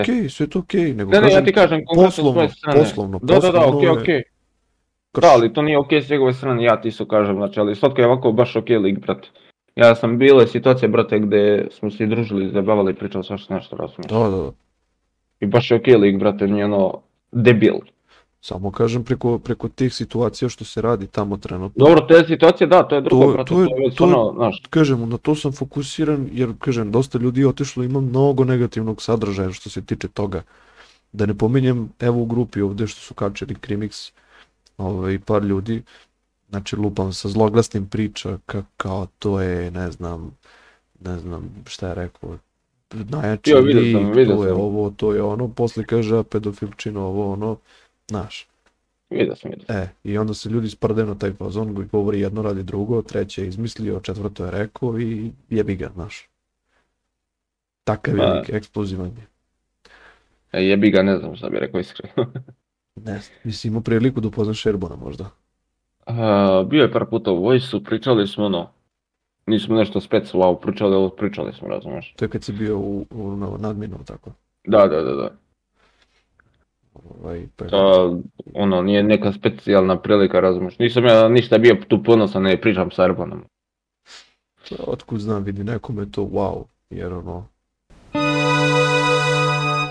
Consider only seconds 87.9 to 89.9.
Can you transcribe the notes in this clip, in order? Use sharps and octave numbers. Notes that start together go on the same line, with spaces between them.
D3 D4 B4 D#6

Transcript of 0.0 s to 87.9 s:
okej, sve je to okej, nego Ne, ne, ja kažem, ti kažem poslovno, strane. poslovno, Da, da, da, poslovno okej, je okej. krš. Da, ali to nije okej s njegove strane, ja ti isto kažem, znači, ali Stotka je ovako baš okej lik, brate. Ja sam bile situacije, brate, gdje smo se družili, zabavali pričali svašta nešto, razumiješ. Da, da, da. I baš je okej lik, brate, nije ono, debil. Samo kažem preko, preko tih situacija što se radi tamo trenutno. Dobro, te situacije, da, to je drugo, To- brate, to to je- to je- ono, znaš, Kažem, na to sam fokusiran jer, kažem, dosta ljudi je otišlo, ima mnogo negativnog sadržaja što se tiče toga. Da ne pominjem, evo u grupi ovdje što su kačili Krimix, ovaj, par ljudi, znači lupam sa zloglasnim priča ka, kao to je, ne znam, ne znam šta je rekao, najjači Jo, vidio lik, sam, vidio to je sam. ovo, to je ono, posle kaže pedofilčino, ovo, ono, znaš. vidio sam, vidio sam. E, i onda se ljudi sprdaju na taj fazon, koji govori jedno radi drugo, treće je izmislio, četvrto je rekao i jebi ga, znaš. Takav je Ma. lik, eksplozivan je. E, jebi ga, ne znam šta bi rekao iskreno. Ne znam, nisi imao priliku da upoznaš Erbona možda. A, bio je par puta u Vojsu, pričali smo ono, nismo nešto spec wow pričali, ali pričali smo, razumiješ. To je kad si bio u, u na, nadminu, tako. Da, da, da, da. Ovaj, pa, ono, nije neka specijalna prilika, razumiješ. Nisam ja ništa bio tu ponosan, ne pričam sa Erbanom. otkud znam, vidi, nekome je to wow, jer ono,